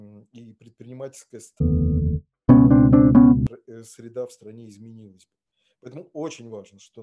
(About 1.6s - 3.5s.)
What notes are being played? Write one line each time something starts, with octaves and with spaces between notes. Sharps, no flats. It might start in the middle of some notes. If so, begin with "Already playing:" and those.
Already playing: F1 D#2 D3 B3
C#2 B2 B3 C#4
C4 D4
C4 D4
B3 C#4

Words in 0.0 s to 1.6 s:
и предпринимательская